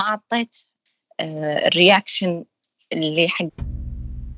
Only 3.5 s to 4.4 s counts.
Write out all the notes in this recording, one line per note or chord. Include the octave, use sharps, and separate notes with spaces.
D#1 B1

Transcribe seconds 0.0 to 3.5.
أعطيت آه، الرياكشن اللي حق